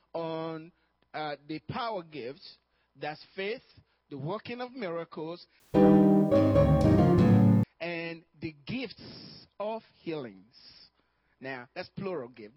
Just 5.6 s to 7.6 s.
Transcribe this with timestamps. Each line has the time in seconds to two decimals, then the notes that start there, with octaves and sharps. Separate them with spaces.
5.74 D#3 G3 D4 D#4 G4 B4
6.31 G#2 B2 C4 D#4 C#5
6.55 D2 D#3 C4 C#5
6.84 G2 B2 E3 G3 A#3 D#4
6.98 C#3 F3 A#3 F4
7.18 A2 C#3 F#3 B3